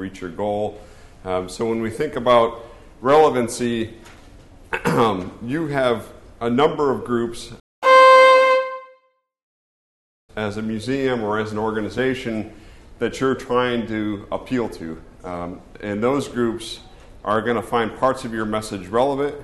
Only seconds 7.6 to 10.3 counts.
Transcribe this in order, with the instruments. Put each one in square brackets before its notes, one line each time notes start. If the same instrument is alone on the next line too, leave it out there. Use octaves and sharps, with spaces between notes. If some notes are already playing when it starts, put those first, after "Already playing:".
[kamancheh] C5